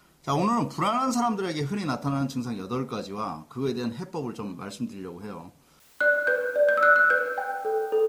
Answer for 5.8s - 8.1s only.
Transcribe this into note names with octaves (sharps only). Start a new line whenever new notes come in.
D5 F#6
B4 G6
D5
G6
E6
D5 F#6
F#6
B4 G6
G5
A4
A4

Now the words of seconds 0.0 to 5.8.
자, 오늘은 불안한 사람들에게 흔히 나타나는 증상 8가지와 그거에 대한 해법을 좀 말씀드리려고 해요.